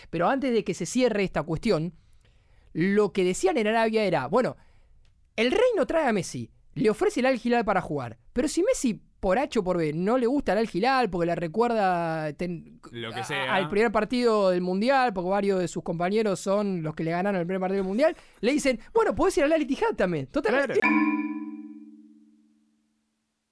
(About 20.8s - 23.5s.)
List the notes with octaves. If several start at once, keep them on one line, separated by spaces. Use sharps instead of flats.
A3 D4 D#4